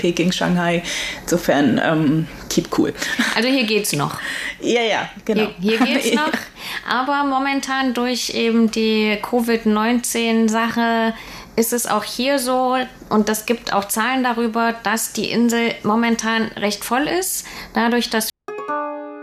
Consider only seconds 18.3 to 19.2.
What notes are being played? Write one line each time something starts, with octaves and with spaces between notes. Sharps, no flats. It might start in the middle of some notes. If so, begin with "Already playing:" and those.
G#4
C#5
D4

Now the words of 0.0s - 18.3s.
Peking, Shanghai. Insofern, ähm, keep cool. Also hier geht's noch. Ja, ja, genau. Hier, hier geht's noch. Aber momentan durch eben die Covid-19-Sache ist es auch hier so, und das gibt auch Zahlen darüber, dass die Insel momentan recht voll ist, dadurch, dass